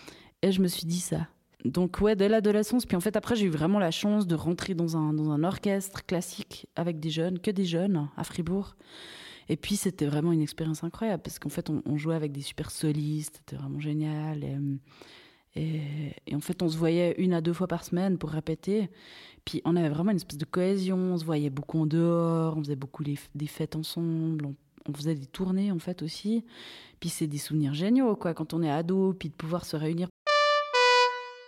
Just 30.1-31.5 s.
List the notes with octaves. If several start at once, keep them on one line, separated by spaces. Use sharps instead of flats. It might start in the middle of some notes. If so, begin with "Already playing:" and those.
D5
B4